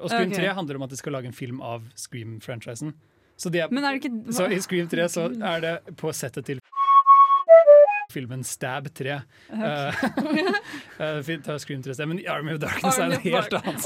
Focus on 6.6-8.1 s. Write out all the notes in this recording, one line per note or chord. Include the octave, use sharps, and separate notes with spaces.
C#6
C#6
E5
D5
G#5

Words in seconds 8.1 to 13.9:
filmen Stab 3. Okay. uh, Scream 3 men i Army of Darkness er det helt annet.